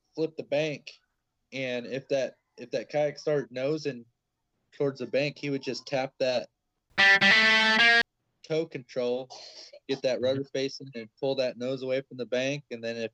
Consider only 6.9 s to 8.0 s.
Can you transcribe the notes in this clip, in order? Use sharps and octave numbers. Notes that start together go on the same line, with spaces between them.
G3
G3
A3
A#3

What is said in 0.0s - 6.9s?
flipped the bank, and if that if that kayak started nosing towards the bank, he would just tap that